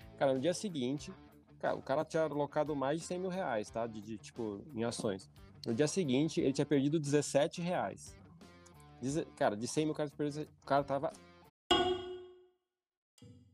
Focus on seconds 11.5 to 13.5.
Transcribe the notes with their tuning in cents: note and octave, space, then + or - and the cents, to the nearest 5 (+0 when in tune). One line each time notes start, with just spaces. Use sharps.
F#4 -30